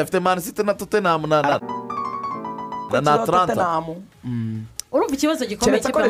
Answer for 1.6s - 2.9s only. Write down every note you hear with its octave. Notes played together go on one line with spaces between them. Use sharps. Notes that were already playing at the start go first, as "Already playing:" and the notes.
Already playing: B2 G3 A#3
B5
D6
C#6
C6
C#6
C#6
C3 E3 A3 C#4 C6
B5
B5
B5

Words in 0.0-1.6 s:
afite mani site na totenamu na na-